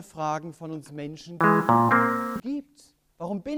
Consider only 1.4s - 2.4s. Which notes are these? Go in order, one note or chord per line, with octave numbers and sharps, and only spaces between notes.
E3 G#3
A#2
A#3 C4